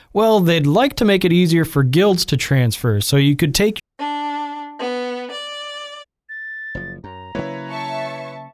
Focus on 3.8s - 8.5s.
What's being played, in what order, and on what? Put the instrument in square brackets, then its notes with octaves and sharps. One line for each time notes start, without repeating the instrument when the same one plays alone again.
[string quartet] D4
B3
D5
[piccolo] A6
[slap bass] F#1 F3
[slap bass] F#2 [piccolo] A#5
[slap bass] C#3 F#3 A#3 [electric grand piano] E4 B4 C#5
[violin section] E5 A5 C#6